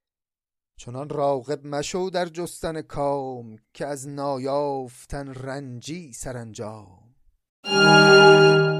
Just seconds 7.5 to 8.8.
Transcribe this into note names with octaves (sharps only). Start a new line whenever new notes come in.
D#3 G3 G#5 F6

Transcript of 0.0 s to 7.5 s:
چنان راغب مشو در جستن کام که از نایافتن رنجی سرانجام.